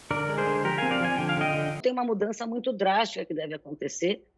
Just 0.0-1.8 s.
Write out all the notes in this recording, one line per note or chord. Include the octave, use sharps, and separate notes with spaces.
D3 A#4 D5
G#3
G#4 C5
D3
F3 G4 A#4
C4 F5 G#5
D5 F5
F3 G#5
D3 G5
F5
D3 D#5 G5
D3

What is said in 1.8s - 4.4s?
tem uma mudança muito drástica que deve acontecer